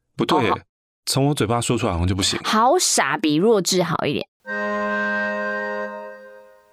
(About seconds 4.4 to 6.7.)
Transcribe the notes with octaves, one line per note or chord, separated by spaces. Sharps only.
G#3 C5 A#5